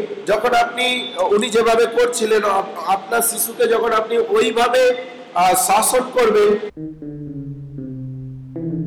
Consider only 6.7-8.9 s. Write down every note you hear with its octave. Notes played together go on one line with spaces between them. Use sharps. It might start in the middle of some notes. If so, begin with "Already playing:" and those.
D#3
D3
C#3
C3
E3
D#3
D3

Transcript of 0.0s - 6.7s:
যখন আপনি উনি যেভাবে করছিলেন আপ- আপনার শিশুকে যখন আপনি ওইভাবে শাসন করবেন